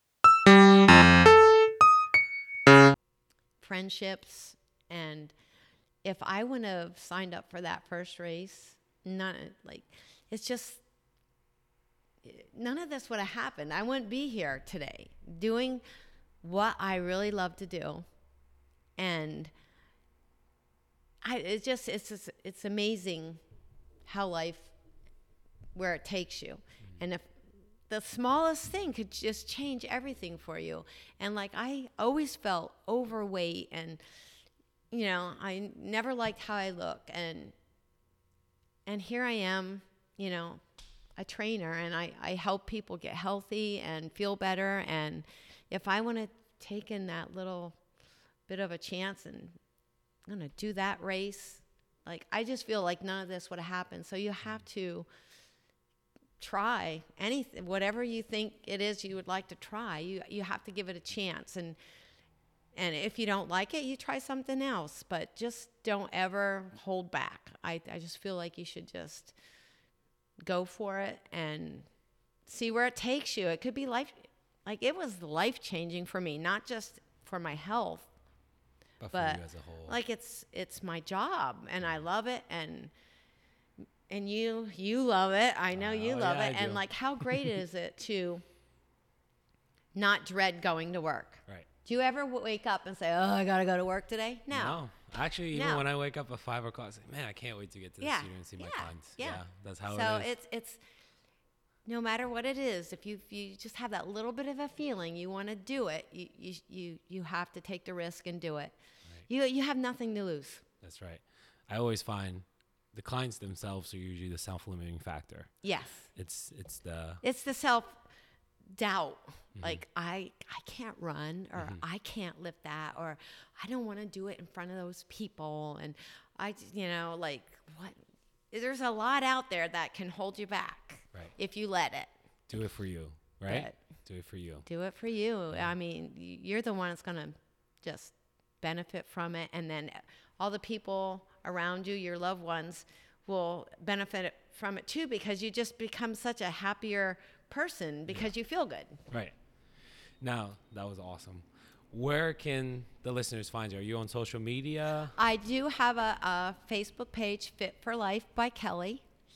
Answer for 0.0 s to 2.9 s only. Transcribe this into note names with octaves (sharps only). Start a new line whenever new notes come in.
E6
G3
F2
F2
A4
D#6
C#7
C#3